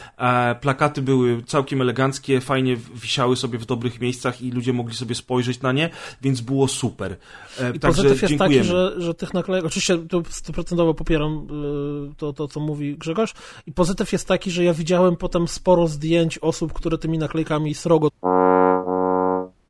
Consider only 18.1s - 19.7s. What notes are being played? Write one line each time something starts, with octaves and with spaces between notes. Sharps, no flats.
F#2
F#2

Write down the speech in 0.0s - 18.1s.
E, plakaty były całkiem eleganckie, fajnie wisiały sobie w dobrych miejscach i ludzie mogli sobie spojrzeć na nie, więc było super. E, I także pozytyw jest dziękujemy. taki, że, że tych naklejek, oczywiście tu stuprocentowo popieram y, to, to, co mówi Grzegorz, i pozytyw jest taki, że ja widziałem potem sporo zdjęć osób, które tymi naklejkami srogo